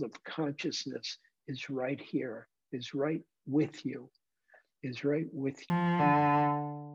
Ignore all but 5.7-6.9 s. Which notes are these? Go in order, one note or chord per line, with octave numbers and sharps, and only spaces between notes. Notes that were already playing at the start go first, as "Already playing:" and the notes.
Already playing: F3
D3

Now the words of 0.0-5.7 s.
of consciousness is right here, is right with you, is right with